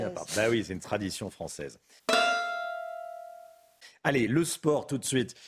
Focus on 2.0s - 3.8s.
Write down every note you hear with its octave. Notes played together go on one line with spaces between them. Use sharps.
E5 F5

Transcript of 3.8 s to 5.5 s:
Allez, le sport tout de suite.